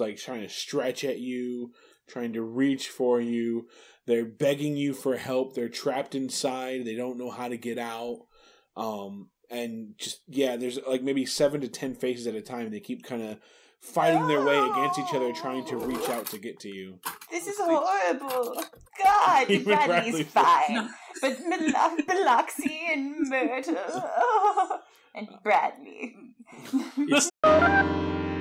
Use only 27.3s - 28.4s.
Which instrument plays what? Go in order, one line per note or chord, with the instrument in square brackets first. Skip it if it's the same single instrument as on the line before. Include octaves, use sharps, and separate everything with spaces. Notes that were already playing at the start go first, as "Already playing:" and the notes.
[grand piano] F2 D#3 G3 D4 F4 [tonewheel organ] D#5
[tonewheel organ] F5
G5